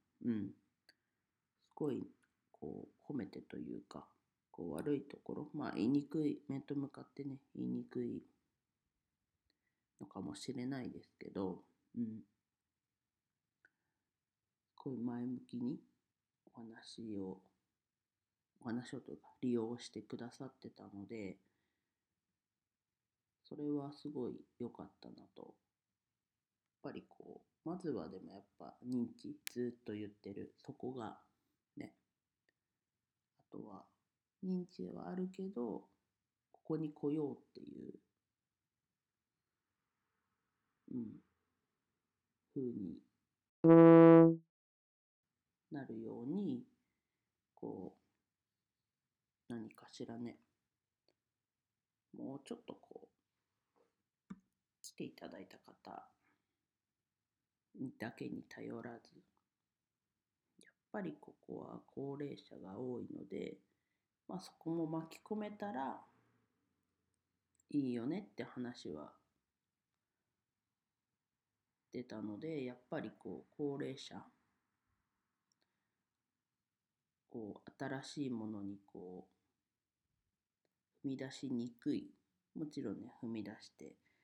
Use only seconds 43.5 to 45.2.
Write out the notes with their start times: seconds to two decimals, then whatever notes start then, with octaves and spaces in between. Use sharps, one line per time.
43.65 E3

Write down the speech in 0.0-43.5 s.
うん。すごい、こう、褒めてというか、こう悪いところ、まあ言いにくい、面と向かってね、言いにくいのかもしれないですけど、うん。すごい前向きにお話を、お話をというか、利用してくださってたので、それはすごい良かったなと。やっぱりこうまずはでもやっぱ認知ずっと言ってるそこがね。あとは認知はあるけどここに来ようっていううん風に